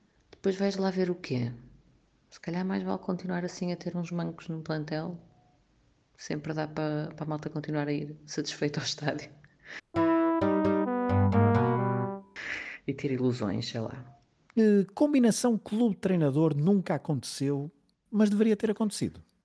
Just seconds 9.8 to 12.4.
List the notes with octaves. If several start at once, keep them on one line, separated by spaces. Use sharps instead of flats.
E3 E4
G3 D#4
G3
B3
G2
G#2 A#3
B2
G3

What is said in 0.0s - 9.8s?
depois vais lá ver o quê? Se calhar mais vale continuar assim a ter uns mancos no plantel. Sempre dá para, para a malta continuar a ir satisfeito ao estádio